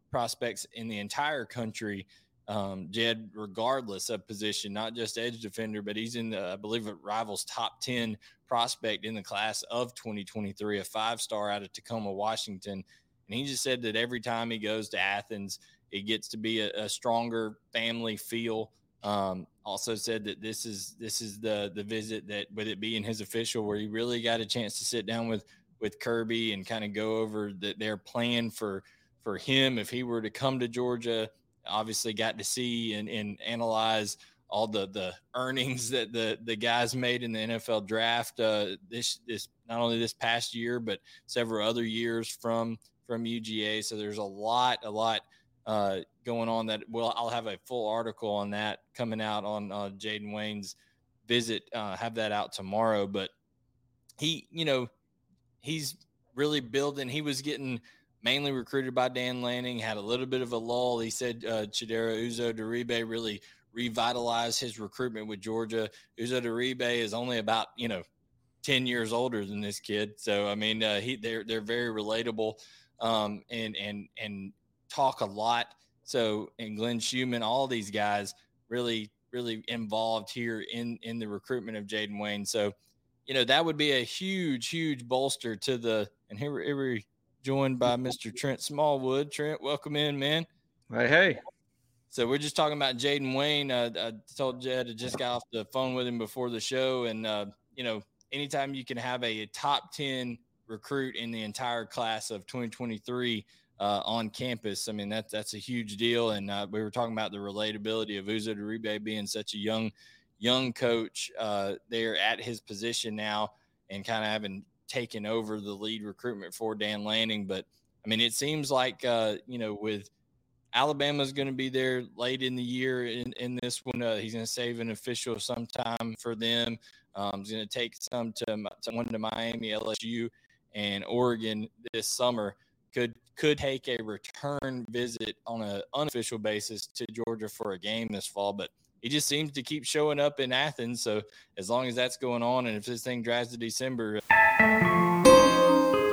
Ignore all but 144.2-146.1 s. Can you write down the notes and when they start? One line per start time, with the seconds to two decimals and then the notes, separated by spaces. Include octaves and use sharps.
144.31 E5 G#5 A5
144.59 A3 E5
144.81 F3 C#6
145.25 C#4 D#4 C5
145.94 G#4